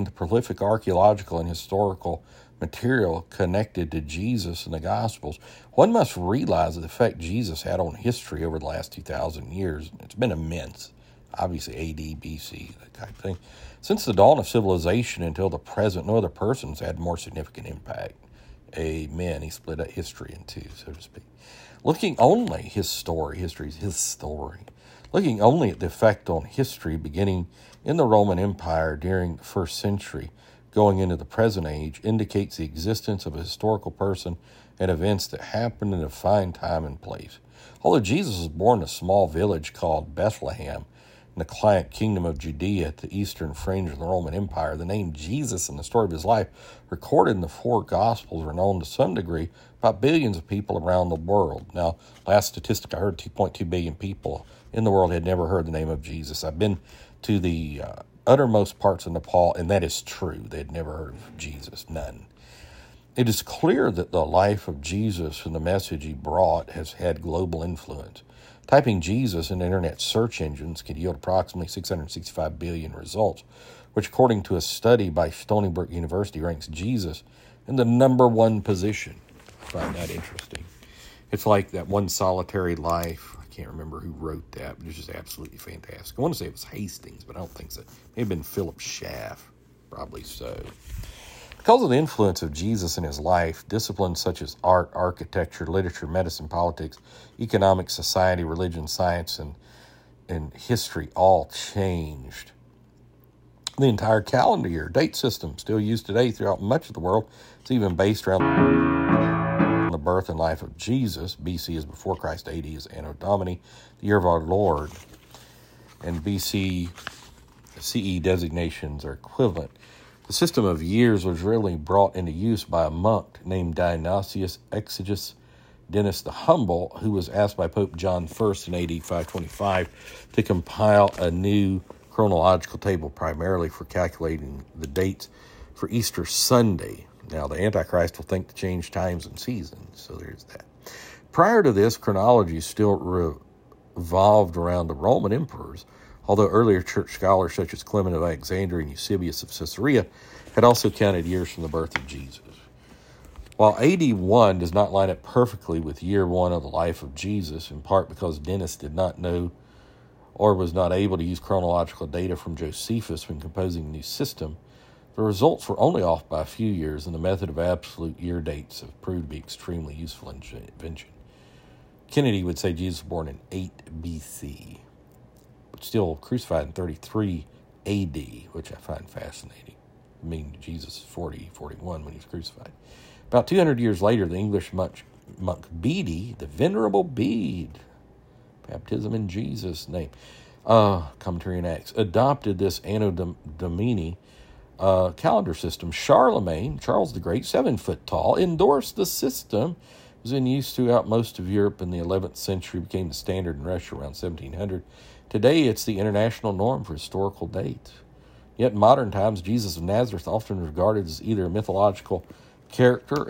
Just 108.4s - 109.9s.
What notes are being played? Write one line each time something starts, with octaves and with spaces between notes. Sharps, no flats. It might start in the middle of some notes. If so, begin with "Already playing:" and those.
Already playing: E2 C#3 E3
E2 C#3 E3
A1 A2 E3
A1 A2 E3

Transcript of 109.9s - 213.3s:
the birth and life of Jesus. BC is before Christ, AD is Anno Domini, the year of our Lord. And BC CE designations are equivalent. The system of years was really brought into use by a monk named Dionysius Exiguus Dennis the Humble, who was asked by Pope John I in AD 525 to compile a new chronological table primarily for calculating the dates for Easter Sunday. Now, the Antichrist will think to change times and seasons, so there's that. Prior to this, chronology still revolved around the Roman emperors, although earlier church scholars such as Clement of Alexandria and Eusebius of Caesarea had also counted years from the birth of Jesus. While AD 1 does not line up perfectly with year 1 of the life of Jesus, in part because Dennis did not know or was not able to use chronological data from Josephus when composing the new system, the results were only off by a few years, and the method of absolute year dates have proved to be extremely useful invention. Kennedy would say Jesus was born in 8 BC, still crucified in 33 AD, which I find fascinating. I mean, Jesus is 40, 41 when he was crucified. About 200 years later, the English monk, monk Bede, the Venerable Bede, baptism in Jesus' name. Uh, commentary and Acts adopted this Anno Domini uh, calendar system. Charlemagne, Charles the Great, seven foot tall, endorsed the system. Was in use throughout most of Europe in the 11th century, became the standard in Russia around 1700. Today, it's the international norm for historical dates. Yet in modern times, Jesus of Nazareth often regarded as either a mythological character,